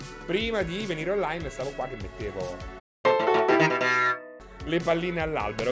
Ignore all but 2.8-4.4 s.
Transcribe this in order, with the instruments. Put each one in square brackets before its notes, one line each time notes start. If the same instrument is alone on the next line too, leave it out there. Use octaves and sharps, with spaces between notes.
[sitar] B2 [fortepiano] A4 C5
[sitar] A2
[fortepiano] F#4 A4
[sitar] A2
[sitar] B2 [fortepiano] E4 G4
[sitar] D#3
B2
B2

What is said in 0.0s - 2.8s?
Prima di venire online stavo qua che mettevo